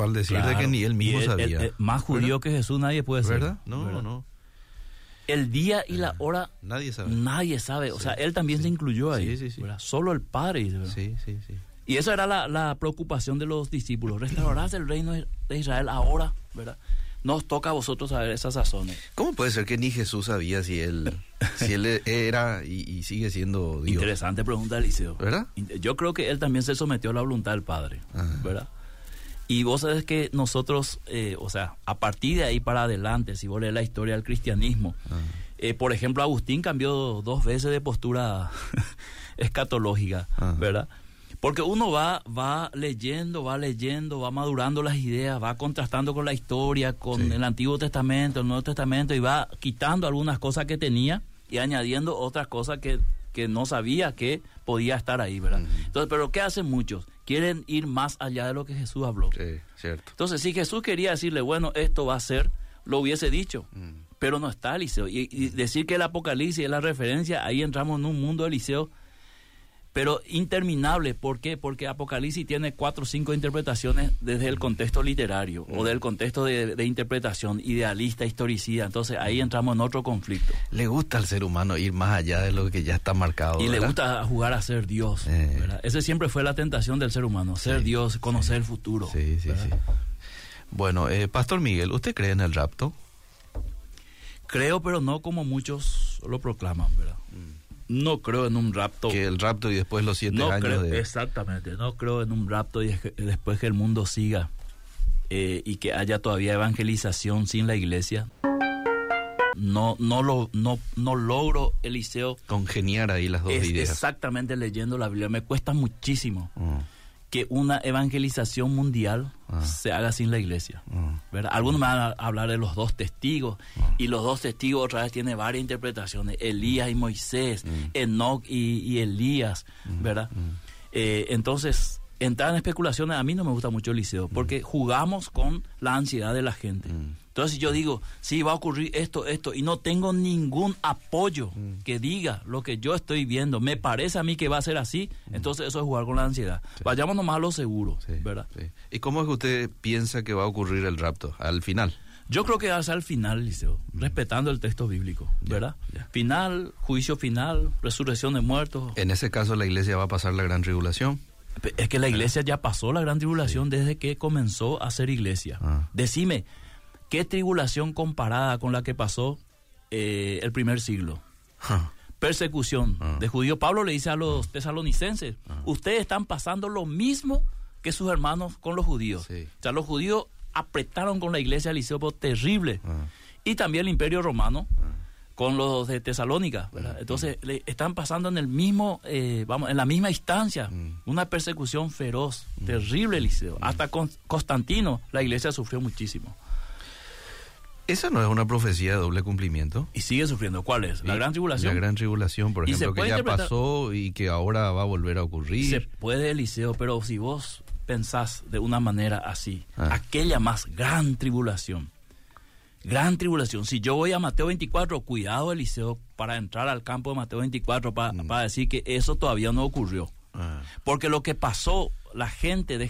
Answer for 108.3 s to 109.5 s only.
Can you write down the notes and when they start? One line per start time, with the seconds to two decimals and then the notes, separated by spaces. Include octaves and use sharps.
108.44 C#4
108.61 G5
108.86 A#4
109.10 F5
109.39 B4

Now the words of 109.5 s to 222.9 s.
No, no, lo, no, no logro, Eliseo. Congeniar ahí las dos ideas. Exactamente leyendo la Biblia. Me cuesta muchísimo. Mm que una evangelización mundial ah. se haga sin la iglesia. Ah. ¿verdad? Algunos me van a hablar de los dos testigos, ah. y los dos testigos otra vez tienen varias interpretaciones, Elías y Moisés, mm. Enoch y, Elías, mm. ¿verdad? Mm. Eh, entonces, entrar en especulaciones a mí no me gusta mucho el liceo, porque jugamos con la ansiedad de la gente. Entonces yo digo, sí, va a ocurrir esto, esto, y no tengo ningún apoyo mm. que diga lo que yo estoy viendo, me parece a mí que va a ser así, mm. entonces eso es jugar con la ansiedad. Vayamos nomás a lo seguro, ¿verdad? ¿Y cómo es que usted piensa que va a ocurrir el rapto al final? Yo creo que va a ser al final, Liceo, mm. respetando el texto bíblico, ¿verdad? Final, juicio final, resurrección de muertos. En ese caso la iglesia va a pasar la gran tribulación. Es que la iglesia ya pasó la gran tribulación desde que comenzó a ser iglesia. Ah. Decime, ¿Qué tribulación comparada con la que pasó eh, el primer siglo? Persecución ah. de judíos. Pablo le dice a los tesalonicenses, ustedes están pasando lo mismo que sus hermanos con los judíos. O sea, los judíos apretaron con la iglesia de Liceo, terrible. Ah. Y también el imperio romano con los de Tesalónica, ¿verdad? Entonces le están pasando en el mismo, eh, vamos, en la misma instancia, una persecución feroz, terrible Eliseo. Hasta con Constantino la iglesia sufrió muchísimo. ¿Esa no es una profecía de doble cumplimiento? Y sigue sufriendo. ¿Cuál es? La gran tribulación. La gran tribulación, por se ejemplo, que ya pasó y que ahora va a volver a Se ocurrir. puede, Eliseo, pero si vos pensás de una manera así, Ah. aquella más gran tribulación, gran tribulación. Si yo voy a Mateo 24, cuidado, Eliseo, para entrar al campo de Mateo 24, pa- Mm. para decir que eso todavía no ocurrió. Ah, Porque lo que pasó, la gente de